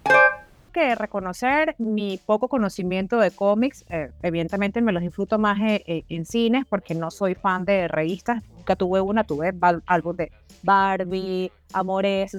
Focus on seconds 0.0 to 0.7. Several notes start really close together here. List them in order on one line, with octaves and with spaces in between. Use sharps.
G#5 C5 D5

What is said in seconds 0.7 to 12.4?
que reconocer mi poco conocimiento de cómics. eh, evidentemente me los disfruto más eh, eh, en cines porque no soy fan de revistas. Nunca tuve una, tuve álbum de Barbie, Amores, o